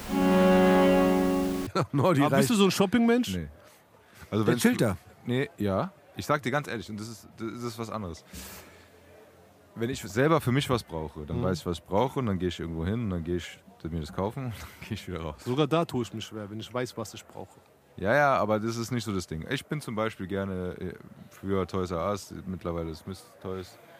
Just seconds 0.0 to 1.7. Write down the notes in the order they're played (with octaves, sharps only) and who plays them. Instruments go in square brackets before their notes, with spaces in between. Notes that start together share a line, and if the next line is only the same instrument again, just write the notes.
[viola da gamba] F#3 G#3 C#4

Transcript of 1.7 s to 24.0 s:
Genau, Nordi Aber reicht. bist du so ein Shopping-Mensch? Nee. Also Der wenn's- chillt da. Nee, ja. Ich sag dir ganz ehrlich, und das ist, das ist was anderes. Wenn ich selber für mich was brauche, dann weiß ich, was ich brauche, und dann gehe ich irgendwo hin, und dann gehe ich mir das kaufen, und dann gehe ich wieder raus. Sogar da tue ich mich schwer, wenn ich weiß, was ich brauche. Ja, ja, aber das ist nicht so das Ding. Ich bin zum Beispiel gerne, äh, früher Toys R Us, mittlerweile ist Mist Toys.